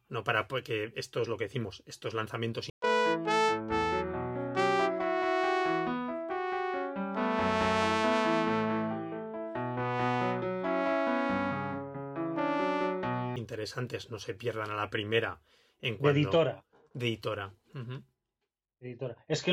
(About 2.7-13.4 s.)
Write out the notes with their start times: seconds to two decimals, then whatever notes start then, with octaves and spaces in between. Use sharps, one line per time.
2.83 A3 B4
3.05 E3
3.27 A3 A4
3.48 A2
3.70 E2 A4
3.92 F#3
4.14 B2
4.35 C#4
4.56 F#3 G4
4.79 E4
5.00 E4 F#4
5.22 E4
5.43 G4
5.65 E3
5.87 B3
6.08 E4
6.30 F#4 G4
6.52 G4
6.74 C#4
6.96 G3
7.16 A3 B3
7.38 F#2
7.60 F#2
7.82 E4
8.04 B3
8.25 E3
8.47 A2
8.69 E3
8.90 G4
9.12 A3
9.34 E4
9.55 B2
9.77 B2 B3
9.99 B2
10.21 F#3
10.42 F#3
10.64 C#4 E4
10.86 E4
11.07 B3
11.29 G2
11.51 C#3
11.72 C#3
11.94 C#3
12.16 E3
12.37 C#4 D4
12.59 F#3
12.80 F#3
13.03 B2